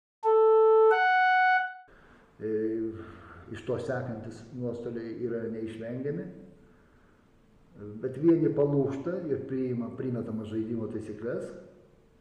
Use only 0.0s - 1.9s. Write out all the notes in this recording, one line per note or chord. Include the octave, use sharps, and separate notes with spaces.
A4
F#5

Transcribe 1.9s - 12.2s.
e, iš to sekantis nuostoliai yra neišvengiami, bet vieni palūšta ir priima primetamas žaidimo taisyklės,